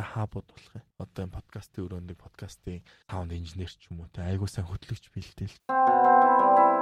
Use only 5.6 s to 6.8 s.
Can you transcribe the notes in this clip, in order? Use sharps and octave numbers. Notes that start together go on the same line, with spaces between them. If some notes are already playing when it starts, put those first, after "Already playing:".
C4
B2
C4
E4
G3
E4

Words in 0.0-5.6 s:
хаабууд болох юм. Одоо энэ подкастын өрөөнд подкастын саунд инженер ч юм уу те айгуу сайн хөтлөгч бэлдээл